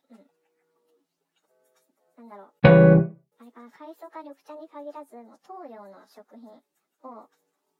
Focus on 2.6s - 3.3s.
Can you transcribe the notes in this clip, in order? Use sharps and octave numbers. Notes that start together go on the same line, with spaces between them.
C#2 C#3 E3 G3 B4 C#5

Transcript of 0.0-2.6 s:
うん。なんだろう。